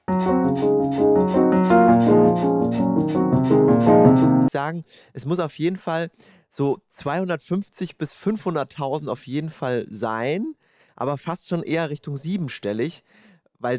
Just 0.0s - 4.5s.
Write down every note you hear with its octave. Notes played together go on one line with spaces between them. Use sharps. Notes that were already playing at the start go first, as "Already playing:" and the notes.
F#3
C4 F#4
C#3
G#3 D#4 G#4
C#3
G#3 D#4 G#4
F#3
C4 D#4 F#4
F#3
A#3 F4
A#2
F3 G#3 D#4
F3
G#3 C#4
A#2
F#3 C#4
D#3
F#3 C4 F#4
C3
D#3 G#3
A#2
F3 G#3 D#4
C3
D#3 A#3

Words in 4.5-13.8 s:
sagen, es muss auf jeden Fall so 250 bis 500.000 auf jeden Fall sein, aber fast schon eher Richtung siebenstellig, weil